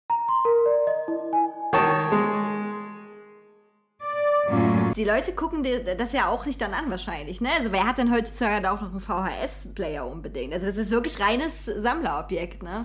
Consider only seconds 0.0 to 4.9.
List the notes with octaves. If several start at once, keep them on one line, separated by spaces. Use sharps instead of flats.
A#5
C6
A#4
D5
D#5
E4
G#5
D#3 C#5 A5
G#3
D5
F#2 A2 F#3 A#3 C#4 F4